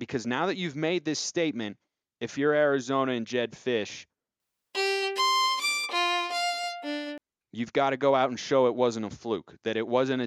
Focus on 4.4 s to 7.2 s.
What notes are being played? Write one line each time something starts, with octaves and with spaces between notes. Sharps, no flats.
G4
C6
D6
F4
F5
D4